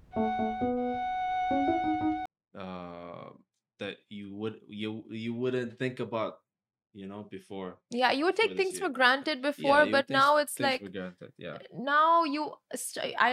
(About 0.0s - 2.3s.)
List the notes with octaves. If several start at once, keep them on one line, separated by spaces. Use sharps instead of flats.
A3 F#5
A3
B3
F#5
C#4
E4
D#4
D#4